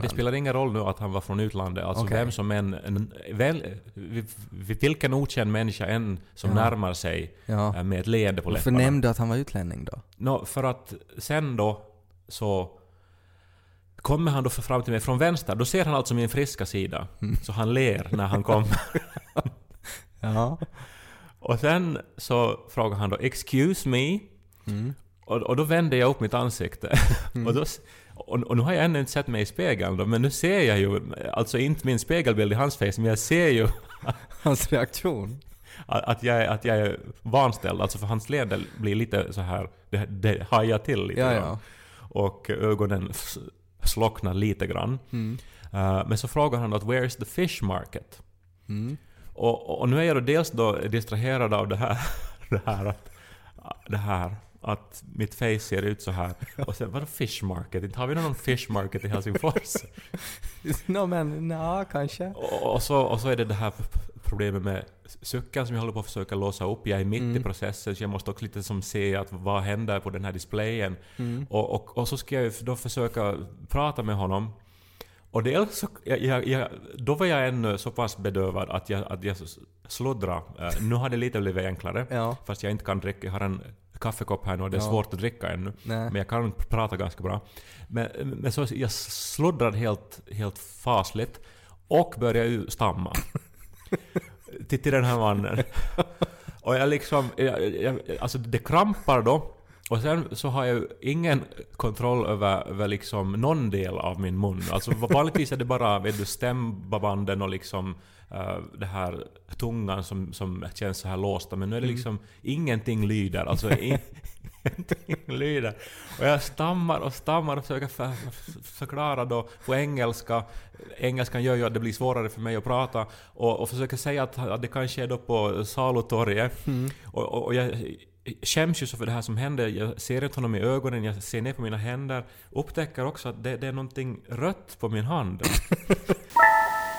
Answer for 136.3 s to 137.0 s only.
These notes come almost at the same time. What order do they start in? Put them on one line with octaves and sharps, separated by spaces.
A#5 E5 A5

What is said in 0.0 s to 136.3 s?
det spelar ingen roll nu att han var från utlandet. Alltså Okej. vem som än... En, väl, vilken okänd människa än som Ja. närmar sig Ja. eh, med ett leende på Varför läpparna. nämnde du att han var utlänning då? Nå, för att sen då så kommer han då fram till mig från vänster. Då ser han alltså min friska sida. Mm. Så han ler när han kommer. Ja. Och sen så frågar han då ”excuse me” Mm. Och, och då vände jag upp mitt ansikte. Mm. och, då, och, och nu har jag ännu inte sett mig i spegeln då, men nu ser jag ju, alltså inte min spegelbild i hans face, men jag ser ju Hans reaktion. att att jag, att jag är vanställd. Alltså för hans leende blir lite så här, det, det hajar till lite Ja, ja. Och ögonen slocknar lite grann. Mm. Eh, men så frågar han att “Where is the fish market?” Mm. Och, och nu är jag då dels då distraherad av det här, det här att, det här att mitt face ser ut så här. Och sen vadå fish market? Inte har vi någon fish market i Helsingfors? Nå men, nja, kanske. och, och, så, och så är det det här problemet med cykeln som jag håller på att försöka låsa upp. Jag är mitt i processen så jag måste också lite som se att vad händer på den här displayen. Och, och, och så ska jag då försöka prata med honom. Och dels så, jag, jag, då var jag ännu så pass bedövad att jag, att jag sluddrade. Eh, nu har det lite blivit enklare. Ja. Fast jag inte kan dricka, jag har en kaffekopp här nu och det är Ja. svårt att dricka ännu. Nej. Men jag kan prata ganska bra. Men, men så jag sluddrade helt, helt fasligt och började stamma. till, till den här mannen. Och jag liksom, jag, jag, alltså det krampar då. Och sen så har jag ju ingen kontroll över, över liksom någon del av min mun. Alltså vanligtvis är det bara vet du, stämbanden och liksom uh, det här tungan som, som känns så här låsta. Men nu är det liksom ingenting lyder. Alltså ingenting lyder. Och jag stammar och stammar och försöker för, för, förklara då på engelska. Engelskan gör ju att det blir svårare för mig att prata. Och, och försöker säga att, att det kanske är då på salutorget. Och, och, och jag skäms ju så för det här som händer. Jag ser inte honom i ögonen, jag ser ner på mina händer. Upptäcker också att det, det är någonting rött på min hand.